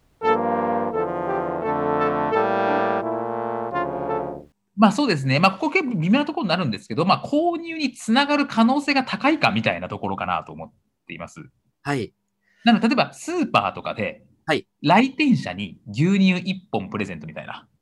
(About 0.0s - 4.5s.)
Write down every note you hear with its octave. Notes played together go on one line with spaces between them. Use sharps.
G2 F3 A#3 A4
E2 D3 F3 A4
G4
F2 D3 A3 A4
A4
A2 G3 A#3 A4
D4
A#2 A3 E4
D2 C#3 F3 F4
A4